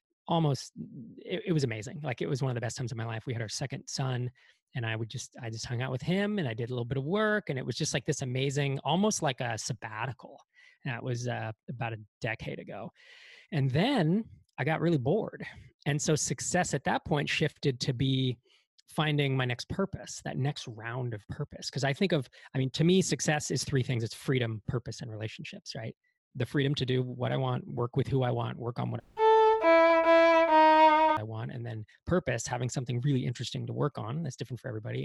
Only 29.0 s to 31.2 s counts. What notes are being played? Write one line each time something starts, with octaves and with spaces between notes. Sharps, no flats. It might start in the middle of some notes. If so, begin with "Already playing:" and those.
A4
E4
E4
D#4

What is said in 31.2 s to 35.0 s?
I want, and then purpose, having something really interesting to work on that's different for everybody.